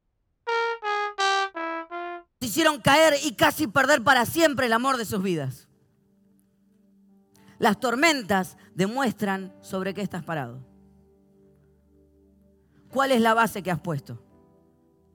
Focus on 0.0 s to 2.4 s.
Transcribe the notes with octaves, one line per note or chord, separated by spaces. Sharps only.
A#4
G#4
G4
E4
F4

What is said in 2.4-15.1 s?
hicieron caer y casi perder para siempre el amor de sus vidas. Las tormentas demuestran sobre qué estás parado. ¿Cuál es la base que has puesto?